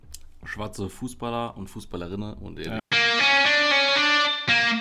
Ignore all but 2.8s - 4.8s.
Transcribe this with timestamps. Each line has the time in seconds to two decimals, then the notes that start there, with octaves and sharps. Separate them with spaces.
2.92 A#3
3.19 C#4
3.46 D4
3.71 C#4
3.97 D4
4.49 A#3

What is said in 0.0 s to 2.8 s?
schwarze Fußballer und Fußballerinnen und ihr, Ja.